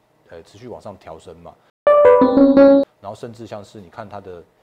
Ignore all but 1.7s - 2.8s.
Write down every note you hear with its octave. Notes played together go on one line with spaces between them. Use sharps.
D5
B4
C4
C#4
C#4